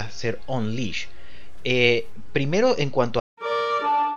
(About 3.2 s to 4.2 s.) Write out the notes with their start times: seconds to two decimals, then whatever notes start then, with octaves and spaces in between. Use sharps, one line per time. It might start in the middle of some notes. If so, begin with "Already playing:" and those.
3.40 A#4 D5
3.83 D4 A5